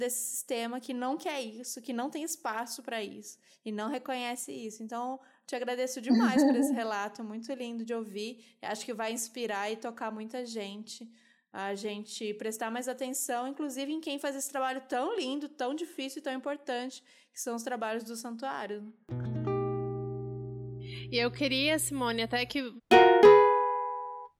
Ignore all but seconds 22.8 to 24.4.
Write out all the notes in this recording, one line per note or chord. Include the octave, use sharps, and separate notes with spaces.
F4 F#4 A#4
G#4 B4